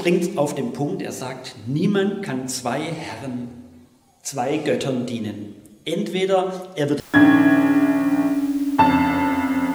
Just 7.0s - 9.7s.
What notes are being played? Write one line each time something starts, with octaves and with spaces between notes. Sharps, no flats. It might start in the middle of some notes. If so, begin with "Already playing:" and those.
A#1 D#3 C#4 D4 G#6
F#1 F2 A5